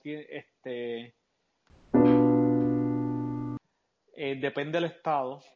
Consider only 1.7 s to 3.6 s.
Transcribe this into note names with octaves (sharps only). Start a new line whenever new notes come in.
B2 B3 D4 F4 B4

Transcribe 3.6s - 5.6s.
eh, depende del estado.